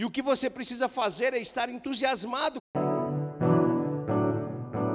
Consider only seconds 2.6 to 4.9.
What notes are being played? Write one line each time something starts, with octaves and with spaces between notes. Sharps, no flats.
D3 F#3 B3 E4
D3
B2 E3 F#3 D4
D3
A2 F#3 D4
B2
A2 F#3 B3 D4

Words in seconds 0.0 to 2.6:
o que você precisa fazer é estar entusiasmado